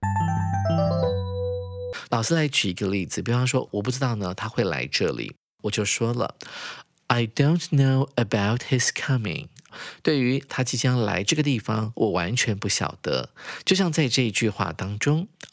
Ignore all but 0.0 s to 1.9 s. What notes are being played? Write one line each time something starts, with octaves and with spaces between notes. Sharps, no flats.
G2 A5
E3 A5
G5
G2 A5
G2 G5
E3 E5
D5
G2 C5
F#2 B4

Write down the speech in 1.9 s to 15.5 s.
老师来举一个例子，比方说，我不知道呢他会来这里，我就说了，I don't know about his coming。对于他即将来这个地方，我完全不晓得。就像在这一句话当中，